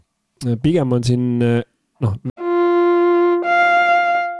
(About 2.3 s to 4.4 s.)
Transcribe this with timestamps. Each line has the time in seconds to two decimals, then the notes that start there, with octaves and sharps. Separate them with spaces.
2.41 F4
3.45 F5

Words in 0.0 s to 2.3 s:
pigem on siin noh,